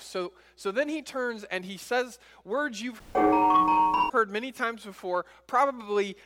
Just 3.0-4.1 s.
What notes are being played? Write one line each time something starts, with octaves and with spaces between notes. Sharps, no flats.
D#4 G#4 C#5 F#5
A#5
C#6
A#5
B5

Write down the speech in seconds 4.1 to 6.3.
heard many times before, probably